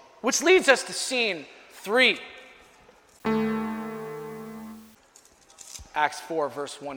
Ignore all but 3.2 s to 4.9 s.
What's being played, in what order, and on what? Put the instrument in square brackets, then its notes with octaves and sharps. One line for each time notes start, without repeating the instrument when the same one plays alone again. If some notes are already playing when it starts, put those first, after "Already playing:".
[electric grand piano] D#2 A3